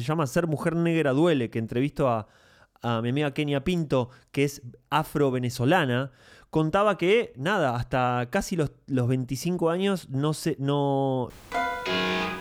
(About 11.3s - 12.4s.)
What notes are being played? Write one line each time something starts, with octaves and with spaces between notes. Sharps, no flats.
B4 F5
F#2 D#3 G#4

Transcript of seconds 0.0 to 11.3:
llama Ser Mujer Negra Duele, que entrevisto a, a mi amiga Kenia Pinto, que es afro-venezolana, contaba que, nada, hasta casi los, 25 años no se, no,